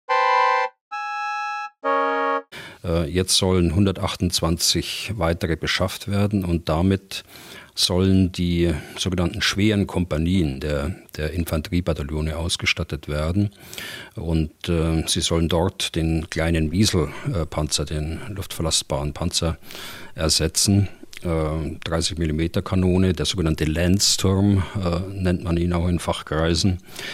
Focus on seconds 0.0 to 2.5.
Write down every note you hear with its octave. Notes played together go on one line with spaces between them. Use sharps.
B4 C5 G5 A5 B5 C6
G#5 E6
C#4 A#4 C#5 D#5